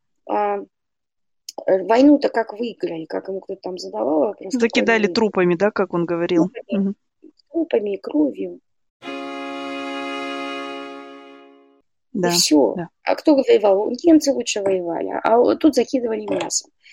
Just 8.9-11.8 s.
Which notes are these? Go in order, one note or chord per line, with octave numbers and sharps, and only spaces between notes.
C#4 F4 G#4